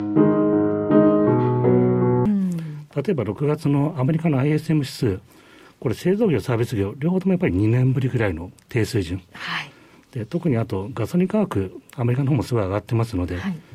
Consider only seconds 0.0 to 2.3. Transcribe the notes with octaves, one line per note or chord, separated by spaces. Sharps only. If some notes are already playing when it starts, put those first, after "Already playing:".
Already playing: G#2
D#3 G#3 D#4
G#2
D#3 G#3 D#4
B2
F#3 B3
B2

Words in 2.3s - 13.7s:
うん、例えば6月のアメリカの ISM 指数、これ製造業、サービス業、両方ともやっぱり2年ぶりぐらいの低水準。はい。で特にあとガソリン価格、アメリカの方もすごい上がってますので、はい、